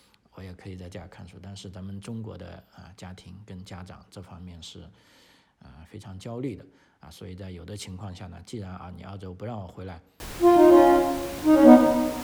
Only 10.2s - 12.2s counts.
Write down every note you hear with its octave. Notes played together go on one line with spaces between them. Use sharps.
F4
D#4
C#4 F4
D#4
C#4
B3 D#4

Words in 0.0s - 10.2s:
我也可以在家看书。但是咱们中国的啊家庭跟家长这方面是。啊，非常焦虑的啊，所以在有的情况下呢，既然啊你澳洲不让我回来，